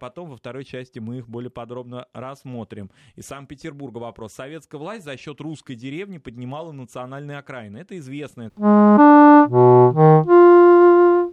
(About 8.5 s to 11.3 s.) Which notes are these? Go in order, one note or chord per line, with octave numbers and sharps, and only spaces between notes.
G#3
D4
B2
D#3
F4